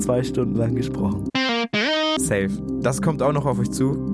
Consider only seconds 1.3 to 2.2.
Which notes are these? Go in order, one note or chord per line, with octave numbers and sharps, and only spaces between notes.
C4
A#3
G#3
D#4